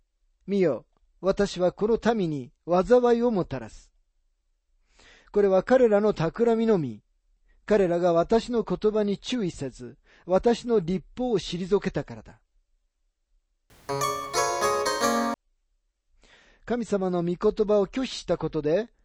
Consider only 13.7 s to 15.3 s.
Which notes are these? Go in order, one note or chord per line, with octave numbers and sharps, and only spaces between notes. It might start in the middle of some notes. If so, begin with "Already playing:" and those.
C#3
D5 C#6
F4 A4 B4 C#5
G#3 G#4 C#5
D#4 C5 C6
A#3 C#4 D5